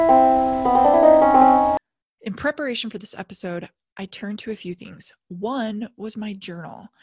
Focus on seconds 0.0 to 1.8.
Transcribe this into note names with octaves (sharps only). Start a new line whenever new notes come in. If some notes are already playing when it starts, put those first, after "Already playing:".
Already playing: E4
C4
B3
C4
D4
E4
D#4
C#4
C4
C#4